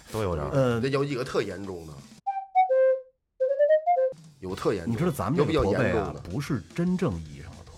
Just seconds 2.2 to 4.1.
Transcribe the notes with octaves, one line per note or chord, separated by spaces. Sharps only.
G5
F#5
C5
C5
C#5
D5
D#5
F5
C5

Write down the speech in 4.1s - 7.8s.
有特严重。你知道咱们这有比较个驼背啊严重的，，不是真正意